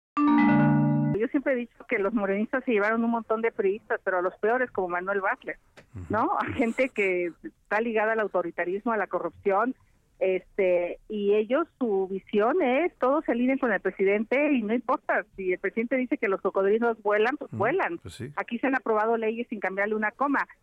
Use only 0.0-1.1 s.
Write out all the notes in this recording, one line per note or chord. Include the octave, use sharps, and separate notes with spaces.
D4
A#3
G#3
D3
D3